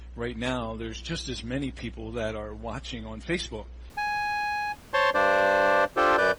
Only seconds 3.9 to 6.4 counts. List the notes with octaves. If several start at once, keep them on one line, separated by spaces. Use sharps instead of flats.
G#5
C5 C#5 A5 C6
G2 D4 C5 D5
D4 F4 G4 A4 C5
F#2 B4 D5 G6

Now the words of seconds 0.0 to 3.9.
right now, there's just as many people that are watching on Facebook,